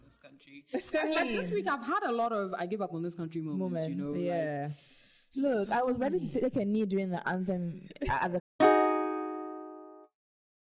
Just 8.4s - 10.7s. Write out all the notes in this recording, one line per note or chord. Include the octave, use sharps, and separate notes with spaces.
D#4 F#4 G#4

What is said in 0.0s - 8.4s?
this country. Same. Like this week, I've had a lot of I give up on this country moments. You know, Moments, like- Yeah. Look, I was ready to take a knee during the anthem uh, at the